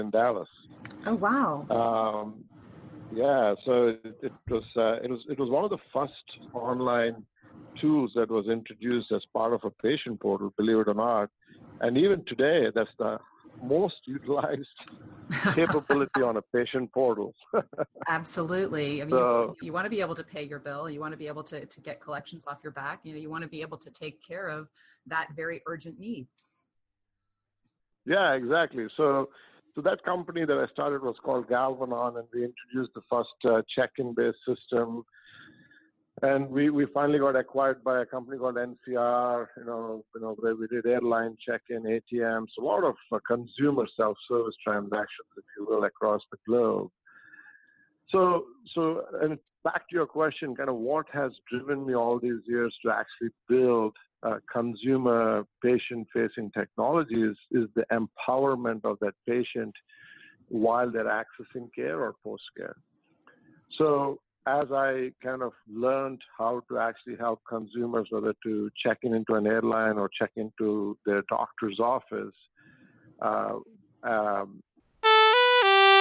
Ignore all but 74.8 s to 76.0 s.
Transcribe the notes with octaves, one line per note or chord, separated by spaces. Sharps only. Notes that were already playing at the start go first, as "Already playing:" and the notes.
A4
B4
G4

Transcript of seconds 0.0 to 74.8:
in Dallas. Oh wow! Um, yeah, so it, it was uh, it was it was one of the first online tools that was introduced as part of a patient portal, believe it or not. And even today, that's the most utilized capability on a patient portal. Absolutely. I mean, so, you, you, want to be able to pay your bill. You want to be able to, to get collections off your back. You know, you want to be able to take care of that very urgent need. Yeah, exactly. So, so that company that I started was called Galvanon, and we introduced the first uh, check-in based system and we, we finally got acquired by a company called NCR, you know, you know, where we did airline check-in, ATMs, a lot of uh, consumer self-service transactions, if you will, across the globe. So, so, and back to your question, kind of what has driven me all these years to actually build uh, consumer patient-facing technologies is the empowerment of that patient while they're accessing care or post-care. So as I kind of learned how to actually help consumers, whether to check in into an airline or check into their doctor's office, uh, um,